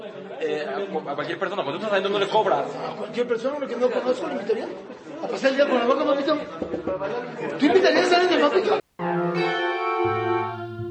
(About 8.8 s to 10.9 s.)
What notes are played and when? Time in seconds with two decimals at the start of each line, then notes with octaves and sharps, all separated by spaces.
8.99 E3 F3 F4 G#4 C5
9.35 F#4 A4 G5
10.05 A2